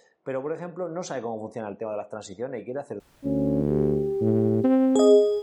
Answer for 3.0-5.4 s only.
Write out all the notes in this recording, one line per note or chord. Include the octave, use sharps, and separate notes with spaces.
D2 C#4
G4
A2
C4
G#4 D#5